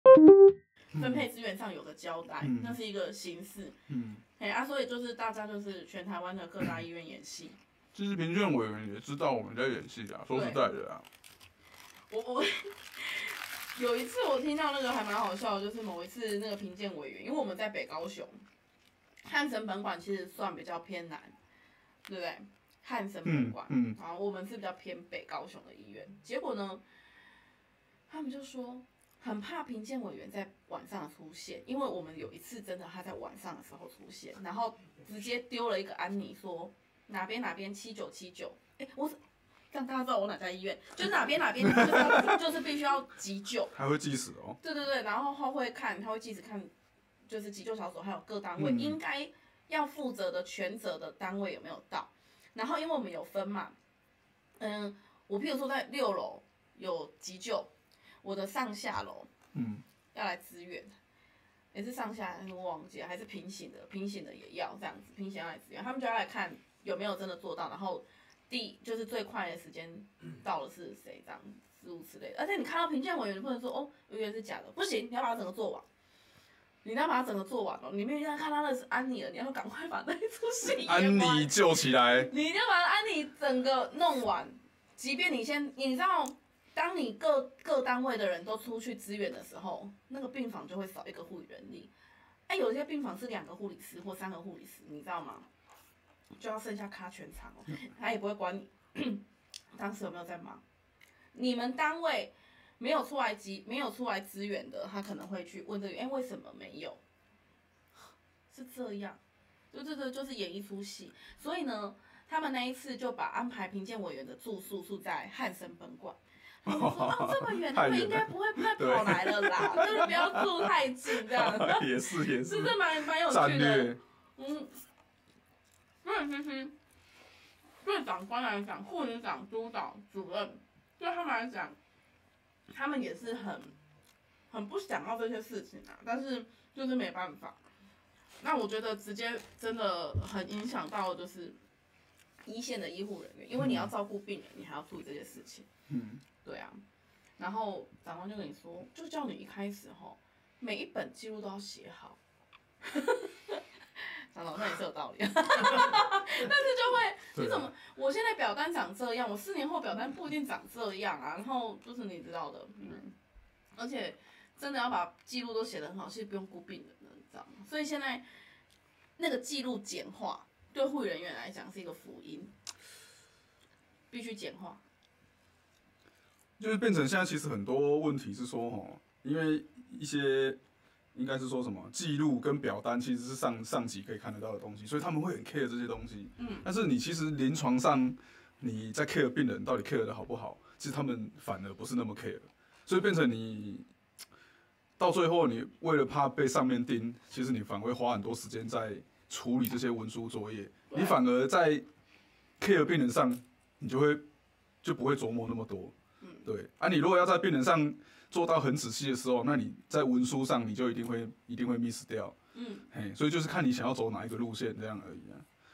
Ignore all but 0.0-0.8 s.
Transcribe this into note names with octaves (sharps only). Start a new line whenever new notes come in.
C5
D#4
G4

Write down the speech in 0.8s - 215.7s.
分配资源上有个交代，嗯、那是一个形式，嗯，哎啊，所以就是大家就是全台湾的各大医院演戏，其实评鉴委员也知道我们在演戏啊，说实在的啊，我我。有一次我听到那个还蛮好笑的，就是某一次那个评鉴委员，因为我们在北高雄，汉神本馆其实算比较偏南，对不对？汉神本馆，嗯，然后我们是比较偏北高雄的医院。结果呢，他们就说很怕评鉴委员在晚上出现，因为我们有一次真的他在晚上的时候出现，然后直接丢了一个安妮说哪边哪边七九七九，哎，我让大家知道我哪家医院， 就是哪边哪边就是 就是必须要急救，还会计时哦。对对对，然后他会看，他会计时看，就是急救小组还有各单位、嗯、应该要负责的全责的单位有没有到，然后因为我们有分嘛，嗯，我譬如说在六楼有急救。我的上下楼，嗯，要来支援，也是上下，我忘记了，还是平行的，平行的也要这样子，平行要来支援，他们就要来看有没有真的做到，然后第就是最快的时间到了是谁这样子，诸如此类的。而且你看到评鉴委员，你不能说哦，有点是假的，不行，你要把它整个做完，你要把它整个做完哦。你没有看到那是安妮了，你要赶快把那一出戏安妮救起来，你一定要把安妮整个弄完，即便你先，你知道。当你各各单位的人都出去支援的时候，那个病房就会少一个护理人力。哎，有些病房是两个护理师或三个护理师，你知道吗？就要剩下卡全场哦，他也不会管你当时有没有在忙。你们单位没有出来支没有出来支援的，他可能会去问这个，哎，为什么没有？是这样，就这个就是演一出戏。所以呢，他们那一次就把安排评鉴委员的住宿住在汉森本馆。我说哦，这么远，他们应该不会再跑来了啦，就是不要住太近这样。也是也是，是不是蛮蛮有趣的？嗯，所以其实对长官来讲，护理长、督导、主任，对他们来讲，他们也是很很不想要这些事情啊，但是就是没办法。那我觉得直接真的很影响到就是一线的医护人员，因为你要照顾病人，你还要处理这些事情。嗯。对啊，然后长官就跟你说，就叫你一开始吼，每一本记录都要写好。长老，那也是有道理， 但是就会你怎么？我现在表单长这样，我四年后表单不一定长这样啊。然后就是你知道的，嗯，而且真的要把记录都写得很好，其实不用顾病人的，你知道吗？所以现在那个记录简化，对护理人员来讲是一个福音，必须简化。就是变成现在其实很多问题是说哈，因为一些 应该是说什么记录跟表单其实是上上级可以看得到的东西，所以他们会很 care 这些东西。嗯，但是你其实临床上 你在 care 病人到底 care 的好不好，其实他们反而不是那么 care，所以变成你到最后你为了怕被上面盯，其实你反而会花很多时间在处理这些文书作业，你反而在 care 病人上，你就会就不会琢磨那么多。对啊，你如果要在病人上 做到很仔细的时候，那你在文书上你就一定会一定会 miss 掉。嗯，嘿，所以就是看你想要走哪一个路线这样而已啊。